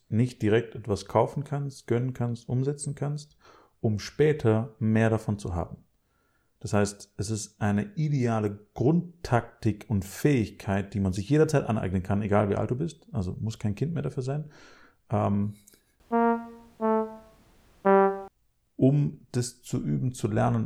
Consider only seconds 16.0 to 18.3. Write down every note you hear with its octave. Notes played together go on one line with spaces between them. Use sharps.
A#3
A3
G3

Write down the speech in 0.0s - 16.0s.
nicht direkt etwas kaufen kannst, gönnen kannst, umsetzen kannst, um später mehr davon zu haben. Das heißt, es ist eine ideale Grundtaktik und Fähigkeit, die man sich jederzeit aneignen kann, egal wie alt du bist. Also muss kein Kind mehr dafür sein, ähm,